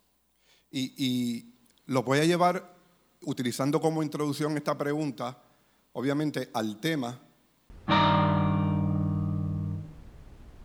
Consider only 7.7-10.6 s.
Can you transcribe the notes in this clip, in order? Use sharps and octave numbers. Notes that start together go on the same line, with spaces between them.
G2 D#3 D#4 D5 A#5